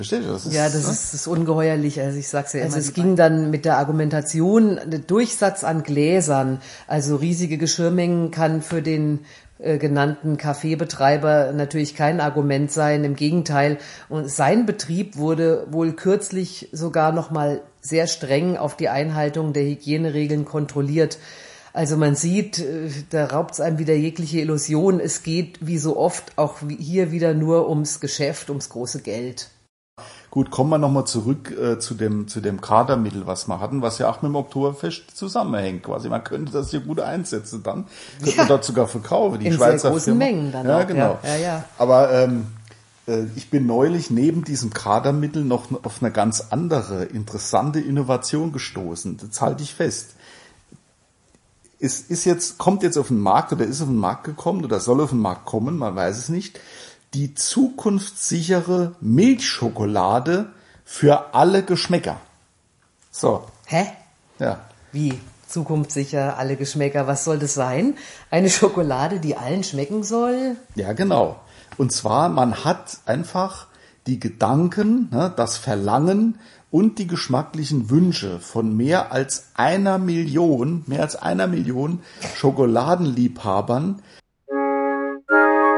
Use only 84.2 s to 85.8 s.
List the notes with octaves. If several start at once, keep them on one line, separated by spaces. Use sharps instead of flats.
C#4 G#4 C#5
D#4 G#4 C#5 F6
C#6